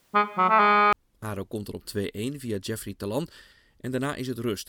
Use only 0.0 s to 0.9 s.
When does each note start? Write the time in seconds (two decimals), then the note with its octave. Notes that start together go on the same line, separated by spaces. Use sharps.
0.15 G#3
0.37 F#3
0.49 A3
0.59 G#3